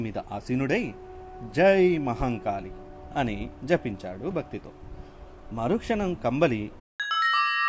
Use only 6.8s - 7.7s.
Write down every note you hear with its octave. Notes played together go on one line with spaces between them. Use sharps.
G#6
E6
A#6
D6